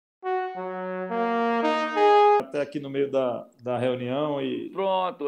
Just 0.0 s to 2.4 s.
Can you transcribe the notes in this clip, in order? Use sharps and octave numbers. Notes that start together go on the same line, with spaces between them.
F#4
F#3
A#3
D#4
G#4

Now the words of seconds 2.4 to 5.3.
até aqui no meio da, da reunião e Pronto,